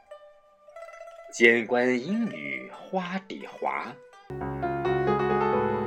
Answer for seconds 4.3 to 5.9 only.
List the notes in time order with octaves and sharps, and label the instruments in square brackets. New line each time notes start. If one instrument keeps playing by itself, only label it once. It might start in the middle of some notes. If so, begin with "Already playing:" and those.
Already playing: [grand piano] C#2 F#4
C#2
C#2 F4
C#2 F#4
G#3 G#4
F#4
G#3 G#4
A4
A2 B4